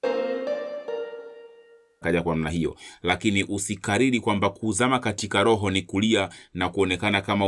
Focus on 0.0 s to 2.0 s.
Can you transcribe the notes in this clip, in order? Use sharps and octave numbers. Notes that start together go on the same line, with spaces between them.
A#3 C4 F4 A#4 C5
D5
A#4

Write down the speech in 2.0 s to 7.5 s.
kaja kwa namna hiyo, lakini usikariri kwamba kuzama katika roho ni kulia na kuonekana kama